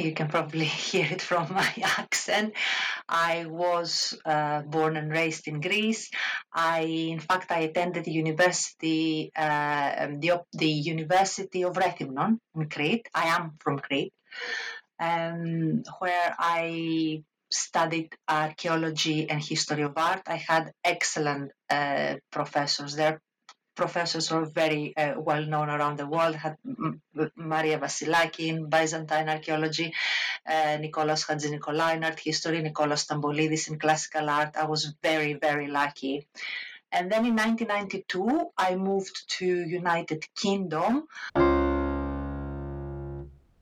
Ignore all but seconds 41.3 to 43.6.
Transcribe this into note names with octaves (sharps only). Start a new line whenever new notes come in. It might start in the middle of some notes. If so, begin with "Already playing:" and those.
C#2 C5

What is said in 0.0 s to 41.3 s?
You can probably hear it from my accent. I was uh, born and raised in Greece. I, in fact, I attended the university, uh, the, the University of Rethymnon in Crete. I am from Crete, um, where I studied archaeology and history of art. I had excellent uh, professors there, professors are very uh, well known around the world. Had Maria Vasilaki in Byzantine archaeology, uh, Nicholas Hadzi in art history, Nicholas Stambolidis in classical art. I was very, very lucky. And then in 1992, I moved to United Kingdom.